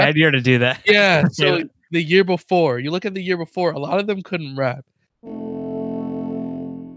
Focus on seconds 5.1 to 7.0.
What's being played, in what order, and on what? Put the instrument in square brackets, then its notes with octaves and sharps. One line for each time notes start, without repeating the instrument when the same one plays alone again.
[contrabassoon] F1 [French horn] A3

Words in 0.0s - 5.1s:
Bad year to do that. Yeah. So Yeah. the year before, you look at the year before, a lot of them couldn't rap.